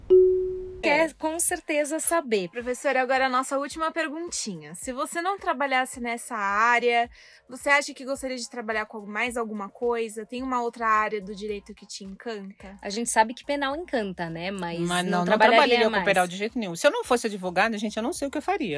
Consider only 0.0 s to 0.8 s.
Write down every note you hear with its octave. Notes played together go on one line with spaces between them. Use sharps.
F#4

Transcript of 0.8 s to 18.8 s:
quer com certeza saber. Professora, agora a nossa última perguntinha. Se você não trabalhasse nessa área, você acha que gostaria de trabalhar com mais alguma coisa? Tem uma outra área do direito que te encanta? A gente sabe que penal encanta, né? Mas, Mas não, não, não trabalharia com penal de jeito nenhum. Se eu não fosse advogada, gente, eu não sei o que eu faria.